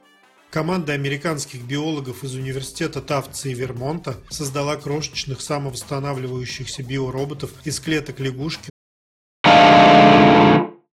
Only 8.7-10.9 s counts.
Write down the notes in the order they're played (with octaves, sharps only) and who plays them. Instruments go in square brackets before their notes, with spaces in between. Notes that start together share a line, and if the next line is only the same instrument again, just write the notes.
[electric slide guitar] D3 F3 G#3 A3 D#4 F4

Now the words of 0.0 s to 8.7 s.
Команда американских биологов из университета Тафтса и Вермонта создала крошечных самовосстанавливающихся биороботов из клеток лягушки,